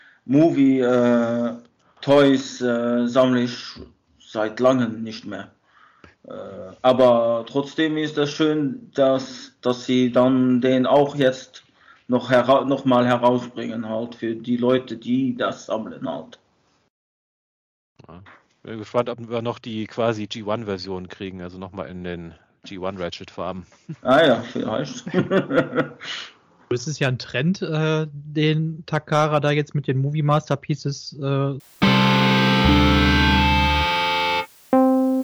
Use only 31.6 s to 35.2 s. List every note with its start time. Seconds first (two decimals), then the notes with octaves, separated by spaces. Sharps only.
31.83 C3 G3 A4 C5
32.65 D2 D4
34.73 C4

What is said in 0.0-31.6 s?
Movie äh, Toys äh, sammle ich seit langem nicht mehr. Äh, aber trotzdem ist es schön, dass, dass sie dann den auch jetzt noch, hera noch mal herausbringen halt für die Leute, die das sammeln halt. Ja. Bin gespannt, ob wir noch die quasi G1-Version kriegen, also nochmal in den G1 Ratchet-Farben. Ah ja, vielleicht. Es ist ja ein Trend, äh, den Takara da jetzt mit den Movie Masterpieces äh,